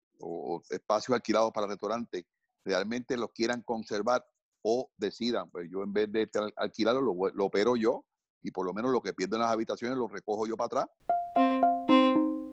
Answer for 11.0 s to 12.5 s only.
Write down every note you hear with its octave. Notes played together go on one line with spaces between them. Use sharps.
F5
C4 F5
F5
C4 D#4
D#4